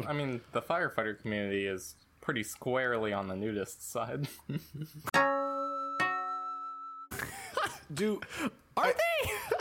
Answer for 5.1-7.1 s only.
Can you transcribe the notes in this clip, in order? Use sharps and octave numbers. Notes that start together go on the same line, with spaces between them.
C#4 A#5 E6
F#4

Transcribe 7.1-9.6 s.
Do are they?